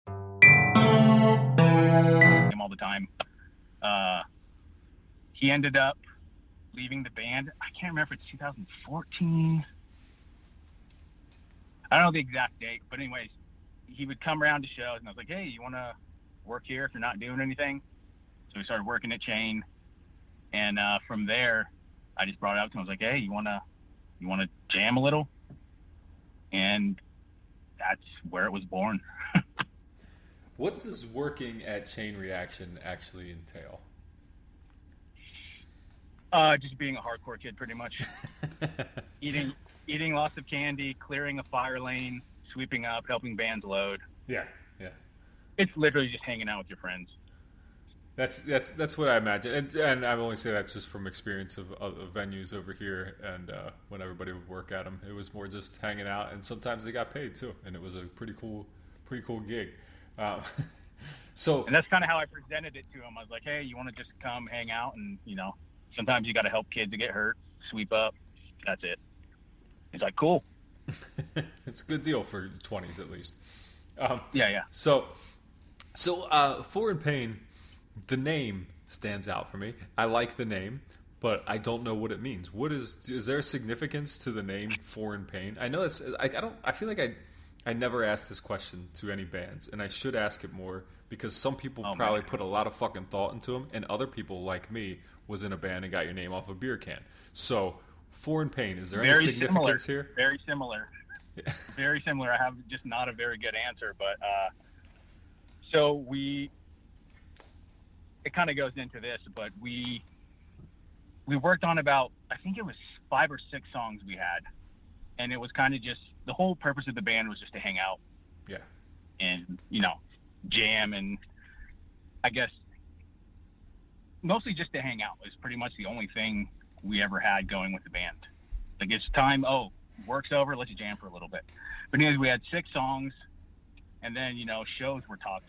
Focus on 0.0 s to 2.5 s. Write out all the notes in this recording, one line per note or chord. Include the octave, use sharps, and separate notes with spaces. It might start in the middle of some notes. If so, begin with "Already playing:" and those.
G2
F#1 A#2 D3 B6 D7
C3 G3 A3 A#3
E3 A#4
A#1 F3 B6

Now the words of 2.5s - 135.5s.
him all the time. Uh, he ended up leaving the band. I can't remember if it's 2014. I don't know the exact date, but anyways, he would come around to shows, and I was like, "Hey, you want to work here if you're not doing anything?" So we started working at Chain, and uh, from there, I just brought it up to him. I was like, "Hey, you wanna you want to jam a little?" And that's where it was born. What does working at Chain Reaction actually entail? Uh, just being a hardcore kid, pretty much. eating eating lots of candy, clearing a fire lane, sweeping up, helping bands load. Yeah, yeah. It's literally just hanging out with your friends. That's that's that's what I imagine, and and I only say that just from experience of, of, of venues over here, and uh, when everybody would work at them, it was more just hanging out, and sometimes they got paid too, and it was a pretty cool, pretty cool gig. Um, so And that's kind of how I presented it to him. I was like, "Hey, you want to just come hang out, and you know, sometimes you got to help kids that get hurt, sweep up. That's it." He's like, "Cool, it's a good deal for twenties at least. Um, yeah, yeah." So, so uh, Foreign Pain, the name stands out for me. I like the name, but I don't know what it means. What is is there significance to the name Foreign Pain? I know it's I, I don't I feel like I I never asked this question to any bands, and I should ask it more because some people Oh, probably put a lot of fucking thought into them, and other people like me was in a band and got your name off a beer can. So, Foreign Pain, is there any Very similar. significance here? Very similar. very similar. I have just not a very good answer, but uh, so we. It kind of goes into this, but we we worked on about I think it was five or six songs we had, and it was kind of just the whole purpose of the band was just to hang out Yeah. and you know jam and I guess mostly just to hang out is pretty much the only thing we ever had going with the band. Like it's time, oh, work's over, let's jam for a little bit. But anyways, we had six songs, and then you know shows were talked